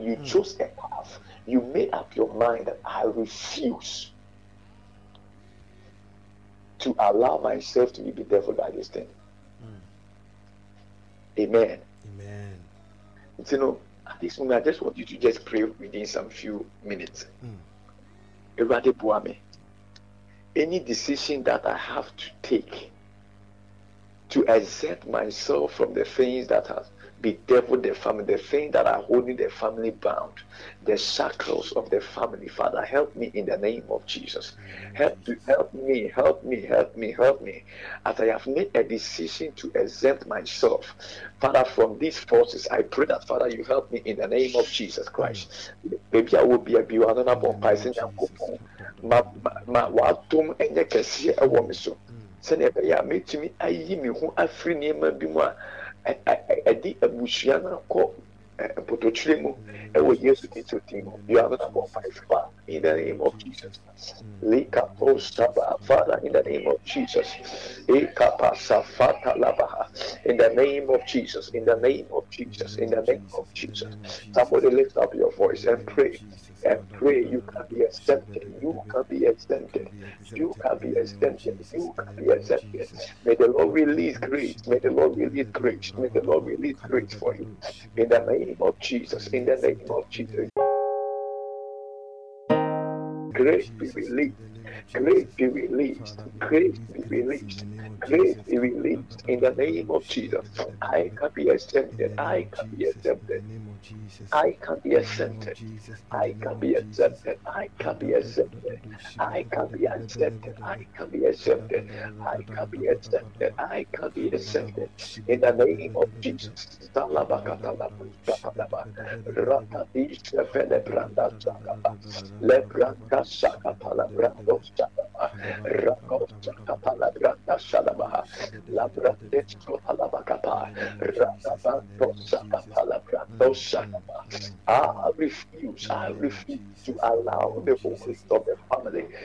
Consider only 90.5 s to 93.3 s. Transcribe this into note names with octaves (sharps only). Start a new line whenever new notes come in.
G#4 C#5 G5
D#3 C4 D#4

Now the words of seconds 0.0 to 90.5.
You chose a path. You made up your mind that I refuse to allow myself to be bedeviled by this thing. Amen. Amen. You know, at this moment, I just want you to just pray within some few minutes. Mm. Any decision that I have to take to exempt myself from the things that have bedeviled the family, the things that are holding the family bound, the shackles of the family. Father, help me in the name of Jesus. Help, to, help me, help me, help me, help me. As I have made a decision to exempt myself, Father, from these forces, I pray that, Father, you help me in the name of Jesus Christ. Maybe I will be a biwana na bompa isi ma ma watom ɛnyɛ kɛseɛ ɛwɔ me so sɛdeɛ ɛbɛyɛ a mɛtumi ayi me ho afiri nneɛma bi mu a ɛ- ɛ- ɛ- ɛde abusua no akɔ ɛ, mpototwerɛ mu ɛwɔ yesu kristo din mu biara na bɔ five fa in the name of jesus. Lika postaba father in the name of jesus. Ekapa safata labaha in the name of jesus in the name of jesus. In the name of jesus. somebody lift up your voice and pray and pray you can be accepted you can be exempted. You can be exempted. You can be exempted. May the lord release grace. May the lord release grace. May the lord release grace for you. In the name of jesus. In the name of jesus.